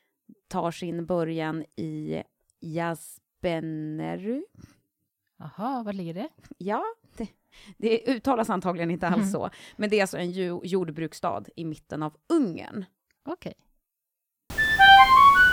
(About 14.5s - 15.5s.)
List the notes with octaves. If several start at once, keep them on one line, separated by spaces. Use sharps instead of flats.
A6
G5
C6
C#6
F#6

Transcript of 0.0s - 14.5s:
tar sin början i Jaspeneru. Jaha, var ligger det? Ja, det, det uttalas antagligen inte alls så. Men det är alltså en jordbruksstad i mitten av Ungern. Okej.